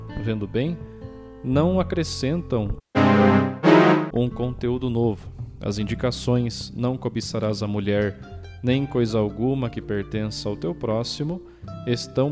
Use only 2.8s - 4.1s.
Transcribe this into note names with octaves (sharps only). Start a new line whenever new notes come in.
G2 C3 G#3 C4
D#3 F3 F#3 G#3 D#4 E4